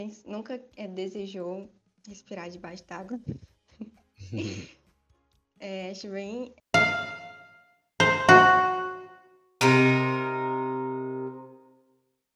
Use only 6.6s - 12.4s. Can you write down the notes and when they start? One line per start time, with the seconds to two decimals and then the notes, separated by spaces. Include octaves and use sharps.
6.74 F5
8.00 C5
8.29 F#4
9.61 C3 D#4 A#4